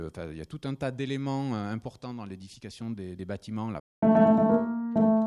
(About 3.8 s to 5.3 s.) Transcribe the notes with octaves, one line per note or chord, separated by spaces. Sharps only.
A3
A3
A3
A3
A#3
A3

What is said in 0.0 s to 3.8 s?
Euh, il y a tout un tas d'éléments euh, importants dans l'édification des, bâtiments, la